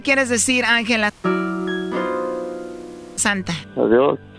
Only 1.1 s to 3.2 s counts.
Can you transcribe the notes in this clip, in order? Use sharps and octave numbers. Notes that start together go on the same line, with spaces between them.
F#3 E4 D5 F6
G#6
B3 D4 D#4 F4 C5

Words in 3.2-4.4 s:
Santa? Adiós.